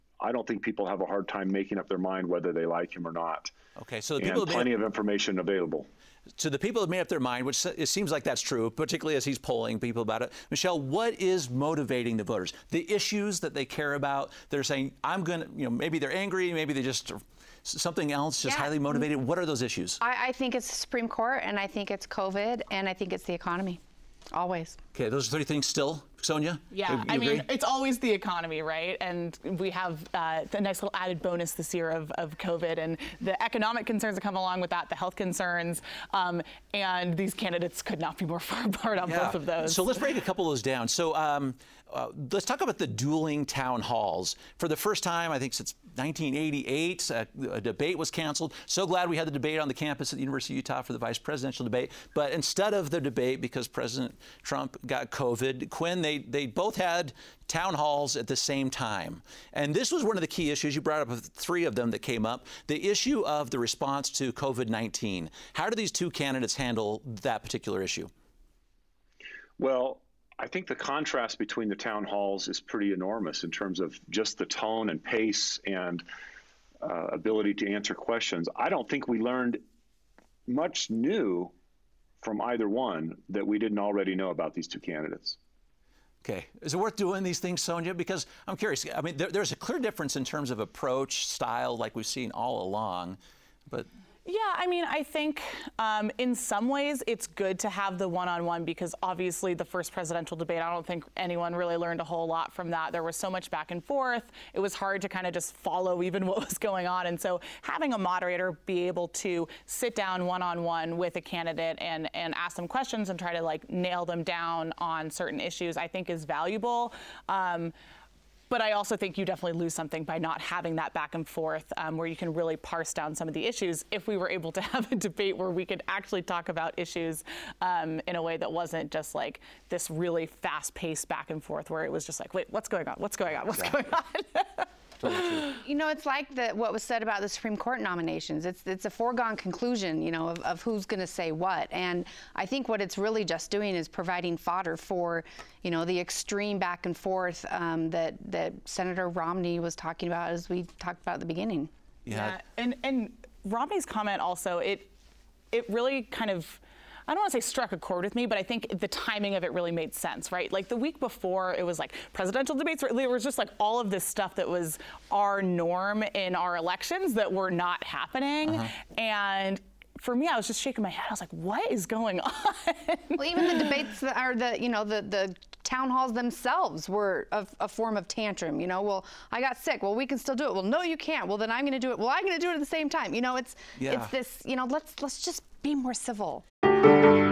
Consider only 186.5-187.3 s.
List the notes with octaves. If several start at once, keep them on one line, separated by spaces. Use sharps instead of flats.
D2 G4
D3 G3 A4
G2 A4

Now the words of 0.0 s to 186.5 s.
I don't think people have a hard time making up their mind whether they like him or not. Okay, so the people and plenty of information available. To the people have made up their mind, which it seems like that's true, particularly as he's polling people about it. Michelle, what is motivating the voters? The issues that they care about. They're saying, "I'm going to," you know, maybe they're angry, maybe they just something else, just yeah. highly motivated. What are those issues? I, I think it's the Supreme Court, and I think it's COVID, and I think it's the economy. Always. Okay, those three things still, Sonja? Yeah, you, you I agree? mean, it's always the economy, right? And we have uh, the nice little added bonus this year of, of COVID and the economic concerns that come along with that, the health concerns, um, and these candidates could not be more far apart on yeah. both of those. So let's break a couple of those down. So um, uh, let's talk about the dueling town halls. For the first time, I think since 1988, uh, a debate was canceled. So glad we had the debate on the campus at the University of Utah for the vice presidential debate. But instead of the debate, because President Trump got COVID, Quin, they, they both had town halls at the same time. And this was one of the key issues. You brought up three of them that came up. The issue of the response to COVID 19. How do these two candidates handle that particular issue? Well, I think the contrast between the town halls is pretty enormous in terms of just the tone and pace and uh, ability to answer questions. I don't think we learned much new from either one that we didn't already know about these two candidates. Okay. Is it worth doing these things, Sonja? Because I'm curious. I mean, there, there's a clear difference in terms of approach, style, like we've seen all along. But yeah, I mean, I think um, in some ways it's good to have the one on one because obviously the first presidential debate, I don't think anyone really learned a whole lot from that. There was so much back and forth. It was hard to kind of just follow even what was going on. And so having a moderator be able to sit down one on one with a candidate and, and ask them questions and try to like nail them down on certain issues, I think is valuable. Um, but I also think you definitely lose something by not having that back and forth um, where you can really parse down some of the issues. If we were able to have a debate where we could actually talk about issues um, in a way that wasn't just like this really fast-paced back and forth, where it was just like, wait, what's going on? What's going on? What's going on? You know, it's like the, what was said about the Supreme Court nominations. It's it's a foregone conclusion, you know, of, of who's going to say what. And I think what it's really just doing is providing fodder for, you know, the extreme back and forth um, that that Senator Romney was talking about, as we talked about at the beginning. Yeah, yeah. and and Romney's comment also it it really kind of I don't want to say struck a chord with me, but I think the timing of it really made sense, right? Like the week before, it was like presidential debates. There was just like all of this stuff that was our norm in our elections that were not happening. Uh-huh. And for me, I was just shaking my head. I was like, "What is going on?" well, even the debates that are the you know the the town halls themselves were a, a, form of tantrum. You know, well, I got sick. Well, we can still do it. Well, no, you can't. Well, then I'm going to do it. Well, I'm going to do it at the same time. You know, it's yeah. it's this. You know, let's let's just be more civil.